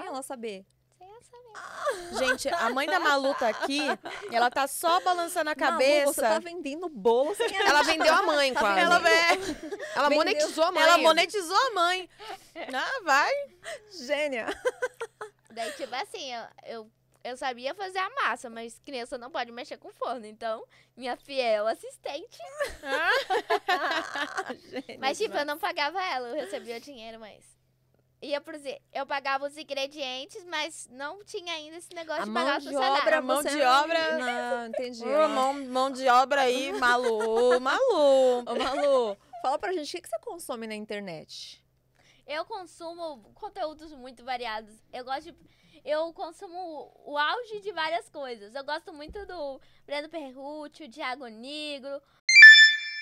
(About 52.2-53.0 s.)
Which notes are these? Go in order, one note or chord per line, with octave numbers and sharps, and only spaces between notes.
C7
D7
A6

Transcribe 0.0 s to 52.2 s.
agora? ela saber. Sem. Gente, a mãe da Malu tá aqui e ela tá só balançando a Malu, cabeça. você tá vendendo bolo sem ela. Ela vendeu a mãe, Tá quase. Ela, Ela, é, monetizou a mãe. ela monetizou a mãe. Ah, vai. Gênia. Daí, tipo assim, eu, eu, eu sabia fazer a massa, mas criança não pode mexer com forno. Então, minha fiel assistente. Gênia Mas, tipo, eu não pagava ela, eu recebia o dinheiro, mas. Ia por dizer, eu pagava os ingredientes, mas não tinha ainda esse negócio a de mão pagar de obra, Mão de não- obra- Não, entendi. Ô, mão, mão de obra aí, Malu, Malu. Ô, Malu, fala pra gente, o que que você consome na internet? Eu consumo conteúdos muito variados. Eu gosto de. Eu consumo o auge de várias coisas. Eu gosto muito do Breno Perrucci, o Thiago Negro.